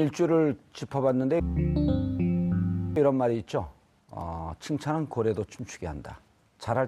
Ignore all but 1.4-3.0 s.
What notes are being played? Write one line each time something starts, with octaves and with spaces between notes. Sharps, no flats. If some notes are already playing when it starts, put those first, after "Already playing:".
Already playing: D2 D3 F3 C4
D3 F3
D4
G2 C4
F3
G2